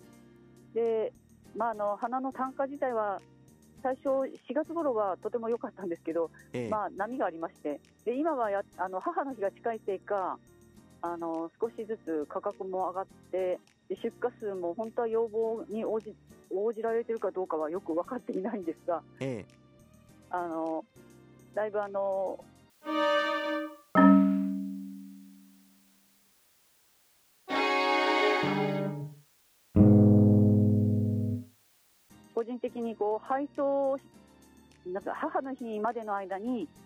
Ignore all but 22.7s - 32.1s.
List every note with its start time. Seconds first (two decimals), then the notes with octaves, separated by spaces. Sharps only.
22.86 D#4 D5
23.95 G3 C#4
27.50 C#4 D#4 F#4 G#4
28.43 D3 G3
29.76 G#2 B2